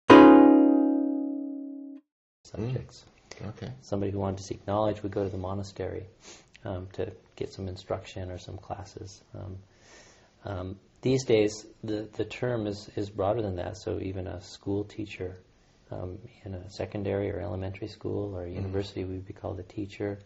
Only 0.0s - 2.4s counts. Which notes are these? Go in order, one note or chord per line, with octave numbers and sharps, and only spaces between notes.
C#4 D#4 F4 G#4 B4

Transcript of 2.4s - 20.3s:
mm. subjects. Mm. Okay. Somebody who wanted to seek knowledge would go to the monastery um, to get some instruction or some classes. Um, um these days, the the term is is broader than that. So even a school teacher. Um, in a secondary or elementary school or mm-hmm. university, mm would be called a teacher,